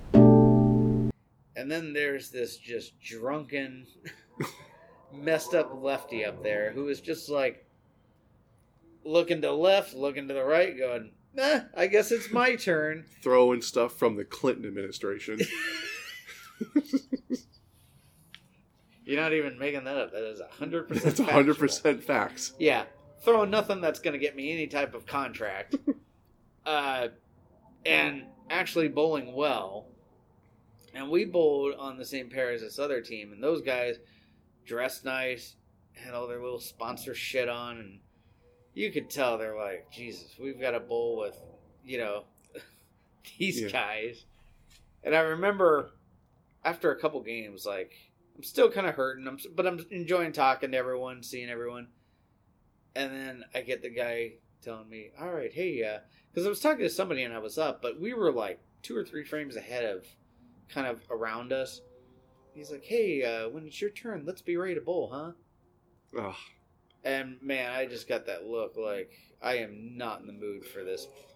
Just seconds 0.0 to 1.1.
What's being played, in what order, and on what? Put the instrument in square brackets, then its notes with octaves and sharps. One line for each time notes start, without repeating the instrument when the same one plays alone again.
[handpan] B2 A3 D4 G4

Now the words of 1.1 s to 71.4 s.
And then there's this just drunken, messed up lefty up there who is just like looking to the left, looking to the right, going, "Nah, I guess it's my turn." Throwing stuff from the Clinton administration. You're not even making that up. That is hundred percent. That's hundred percent facts. Yeah, throwing nothing that's going to get me any type of contract. uh, and actually bowling well. And we bowled on the same pair as this other team, and those guys dressed nice, had all their little sponsor shit on, and you could tell they're like, Jesus, we've got a bowl with, you know, these Yeah. guys. And I remember after a couple games, like I'm still kind of hurting, I'm, but I'm enjoying talking to everyone, seeing everyone. And then I get the guy telling me, "All right, hey, uh," because I was talking to somebody and I was up, but we were like two or three frames ahead of, kind of around us. He's like, "Hey, uh, when it's your turn, let's be ready to bowl, huh?" Ugh. And man, I just got that look like I am not in the mood for this